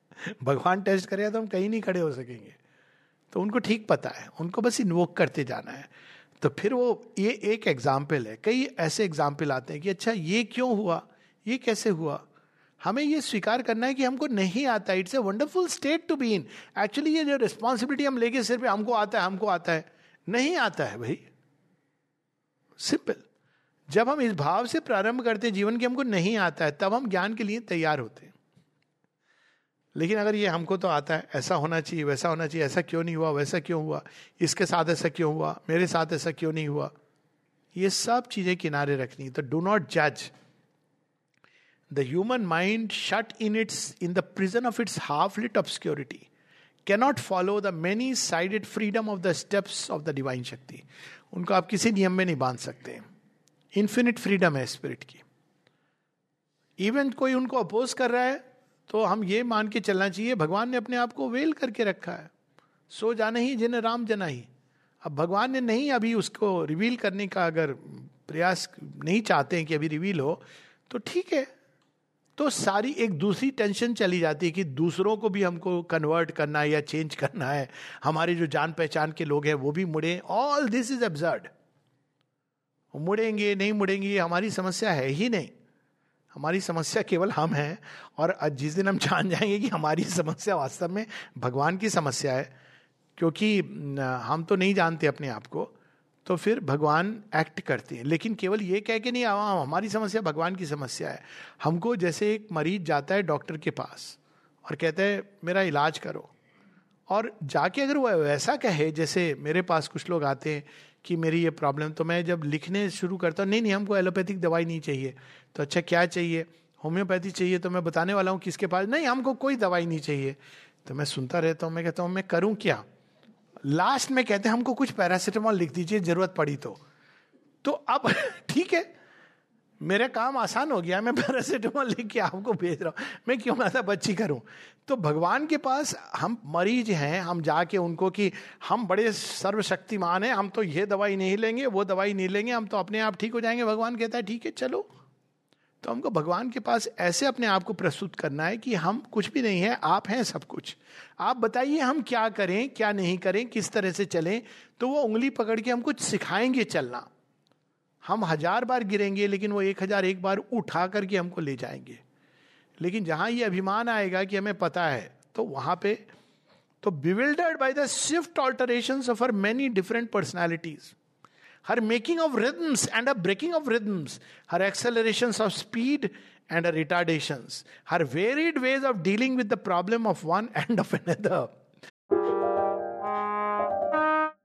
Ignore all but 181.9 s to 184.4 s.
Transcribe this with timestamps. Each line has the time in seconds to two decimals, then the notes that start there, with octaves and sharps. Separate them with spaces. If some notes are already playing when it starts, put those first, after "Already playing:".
182.11 G3 F4 G#4
182.27 G4 A#4
182.42 D5 F5
182.57 D#5 G5
183.02 G#3
183.59 D5 F5
183.70 D#5 G5
183.81 D5 F5
183.93 D#4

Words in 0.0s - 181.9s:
भगवान टेस्ट करेगा तो हम कहीं नहीं खड़े हो सकेंगे। तो उनको ठीक पता है। उनको बस इन्वोक करते जाना है। तो फिर वो, ये एक एग्ज़ाम्पल है। कई ऐसे एग्ज़ाम्पल आते हैं कि अच्छा ये क्यों हुआ? ये कैसे हुआ? हमें ये स्वीकार करना है कि हमको नहीं आता। It's a wonderful state to be in actually ये जो रिस्पॉन्सिबिलिटी हम लेके सिर्फ़ हमको आता है, हमको आता है। नहीं आता है भाई। सिंपल जब हम इस भाव से प्रारंभ करते हैं जीवन के हमको नहीं आता है, तब हम ज्ञान के लिए तैयार होते हैं। लेकिन अगर ये हमको तो आता है, ऐसा होना चाहिए, वैसा होना चाहिए, ऐसा क्यों नहीं हुआ, वैसा क्यों हुआ, इसके साथ ऐसा क्यों हुआ, मेरे साथ ऐसा क्यों नहीं हुआ? ये सब चीज़ें किनारे रखनी तो डू नॉट जज the human mind shut in its in the prison of its half lit obscurity cannot follow the many sided freedom of the steps of the divine shakti उनको आप किसी नियम में नहीं बाँध सकते। इन्फिनिट फ्रीडम है स्पिरिट की। इवन कोई उनको अपोज कर रहा है तो हम ये मान के चलना चाहिए, भगवान ने अपने आप को वेल करके रखा है। सो जाना ही जिन्हें राम जना ही। अब भगवान ने नहीं अभी उसको रिवील करने का अगर प्रयास नहीं चाहते हैं कि अभी रिवील हो तो ठीक है। तो सारी एक दूसरी टेंशन चली जाती है कि दूसरों को भी हमको कन्वर्ट करना है या चेंज करना है। हमारे जो जान पहचान के लोग हैं, वो भी मुड़े। ऑल दिस इज़ एब्जर्ड मुड़ेंगे, नहीं मुड़ेंगे हमारी समस्या है ही नहीं। हमारी समस्या केवल हम हैं और जिस दिन हम जान जाएँगे कि हमारी समस्या वास्तव में भगवान की समस्या है, क्योंकि हम तो नहीं जानते अपने आप को तो फिर भगवान एक्ट करते हैं। लेकिन केवल ये कह के नहीं आवा हमारी समस्या भगवान की समस्या है। हमको जैसे एक मरीज़ जाता है डॉक्टर के पास और कहता है, मेरा इलाज करो। और जाके अगर वो वैसा कहे, जैसे मेरे पास कुछ लोग आते हैं कि मेरी ये प्रॉब्लम तो मैं जब लिखने शुरू करता हूँ, नहीं नहीं, हमको एलोपैथिक दवाई नहीं चाहिए। तो अच्छा क्या चाहिए? होम्योपैथी चाहिए। तो मैं बताने वाला हूँ किसके पास, नहीं, हमको कोई दवाई नहीं चाहिए। तो मैं सुनता रहता हूँ, मैं कहता हूँ, मैं करूँ क्या? लास्ट में कहते हैं, हमको कुछ पैरासिटामॉल लिख दीजिए, ज़रूरत पड़ी तो। तो अब ठीक है मेरा काम आसान हो गया, मैं पैरासिटामोल लिख के आपको भेज रहा हूँ। मैं क्यों ऐसा बच्ची करूँ? तो भगवान के पास हम मरीज़ हैं, हम जाके उनको कि हम बड़े सर्वशक्तिमान हैं, हम तो ये दवाई नहीं लेंगे, वो दवाई नहीं लेंगे, हम तो अपने आप ठीक हो जाएँगे। भगवान कहता है, ठीक है, चलो। तो हमको भगवान के पास ऐसे अपने आप को प्रस्तुत करना है कि हम कुछ भी नहीं है, आप हैं सब कुछ। आप बताइए हम क्या करें, क्या नहीं करें, किस तरह से चलें तो वो उंगली पकड़ के हम कुछ सिखाएँगे चलना। हम हज़ार बार गिरेंगे, लेकिन वो एक हज़ार एक बार उठा करके हमको ले जाएँगे। लेकिन जहाँ ये अभिमान आएगा कि हमें पता है तो वहाँ पे तो bewildered by the swift alteration of her many different personalities her making of rhythms and a breaking of rhythms her acceleration of speed and retardation her varied ways of dealing with the problem of one and of another